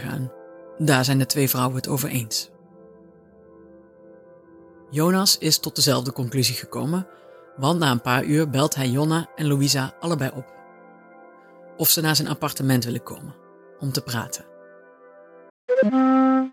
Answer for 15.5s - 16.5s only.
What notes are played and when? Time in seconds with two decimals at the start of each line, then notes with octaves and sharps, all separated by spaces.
15.69 B4
15.76 C5
15.84 G#3
15.91 C4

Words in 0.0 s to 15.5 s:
gaan. Daar zijn de twee vrouwen het over eens. Jonas is tot dezelfde conclusie gekomen, want na een paar uur belt hij Jonna en Louisa allebei op. Of ze naar zijn appartement willen komen, om te praten.